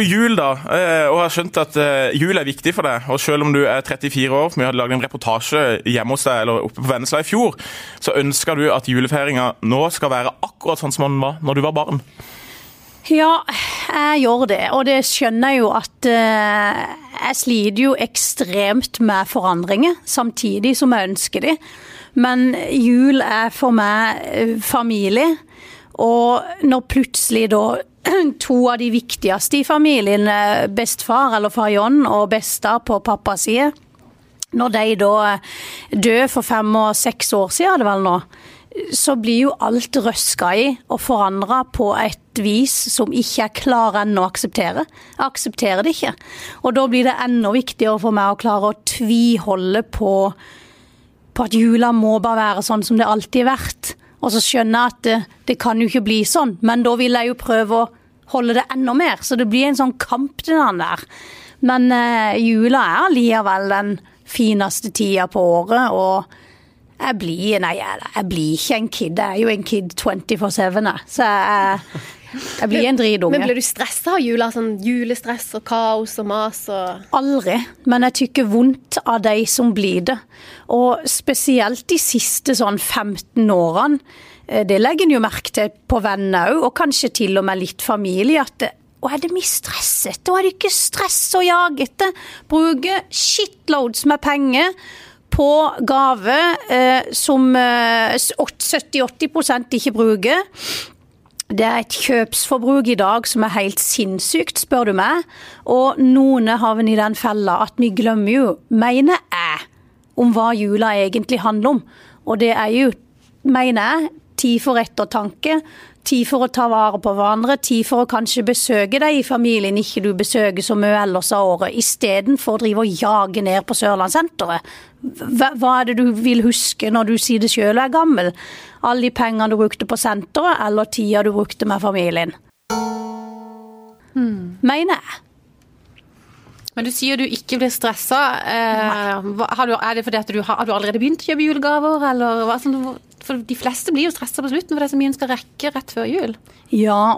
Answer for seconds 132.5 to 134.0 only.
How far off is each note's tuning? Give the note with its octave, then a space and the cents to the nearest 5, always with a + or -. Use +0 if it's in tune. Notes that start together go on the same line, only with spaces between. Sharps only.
A3 +0 A#4 -15 F#5 +0